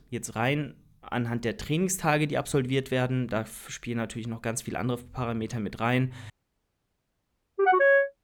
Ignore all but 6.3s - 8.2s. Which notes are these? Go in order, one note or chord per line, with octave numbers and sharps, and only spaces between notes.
G4
F#5
F#4
C#5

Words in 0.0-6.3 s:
Jetzt rein anhand der Trainingstage, die absolviert werden. Da spielen natürlich noch ganz viele andere Parameter mit rein.